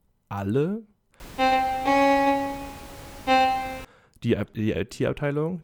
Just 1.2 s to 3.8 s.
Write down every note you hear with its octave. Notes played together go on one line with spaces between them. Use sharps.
C4
C#4
C4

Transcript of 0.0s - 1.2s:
Alle?